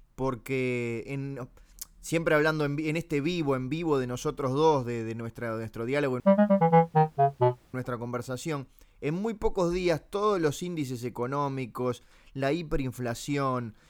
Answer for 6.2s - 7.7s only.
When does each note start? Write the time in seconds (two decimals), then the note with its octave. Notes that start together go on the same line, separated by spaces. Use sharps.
6.27 G3
6.38 G#3
6.50 G3
6.61 E3
6.72 E3
6.95 D#3
7.18 C#3
7.41 B2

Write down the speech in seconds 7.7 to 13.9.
nuestra conversación, en muy pocos días todos los índices económicos, la hiperinflación,